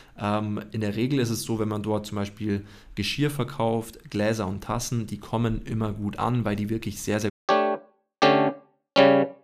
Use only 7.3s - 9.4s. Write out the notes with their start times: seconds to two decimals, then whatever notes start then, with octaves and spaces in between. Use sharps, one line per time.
7.49 A3 D4 G4 C#5
8.22 D3 A3 C#4 G4
8.96 C#3 G3 C#4